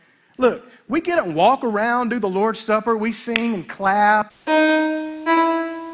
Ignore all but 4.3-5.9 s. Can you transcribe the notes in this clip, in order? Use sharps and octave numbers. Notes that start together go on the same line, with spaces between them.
D#4
E4